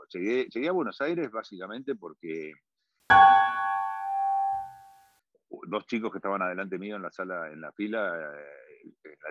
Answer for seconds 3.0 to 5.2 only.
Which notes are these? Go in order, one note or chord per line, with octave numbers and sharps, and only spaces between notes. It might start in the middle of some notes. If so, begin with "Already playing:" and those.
G5 A5 C#6 F#6 G#6